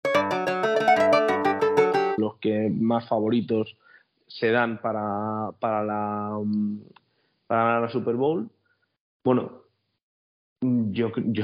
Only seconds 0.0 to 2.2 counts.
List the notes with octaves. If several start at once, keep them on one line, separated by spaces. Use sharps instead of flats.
C#5
G2 D5
F#3 D5
F#3 C#5
A3
D5
A3
F#5
G2 E5
A3 D5
G2 F#4
G2 G4
G2 A4
F#3 A4
F#3 G4